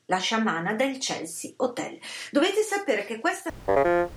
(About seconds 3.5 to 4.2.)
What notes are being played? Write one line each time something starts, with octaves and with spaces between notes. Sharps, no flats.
G2
C#3
F3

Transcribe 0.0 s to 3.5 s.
la sciamana del Chelsea Hotel. Dovete sapere che questa